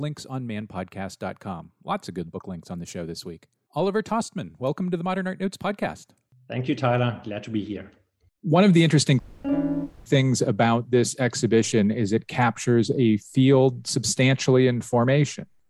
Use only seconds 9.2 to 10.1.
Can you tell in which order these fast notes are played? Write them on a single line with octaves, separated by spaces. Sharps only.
C#4 D4 E3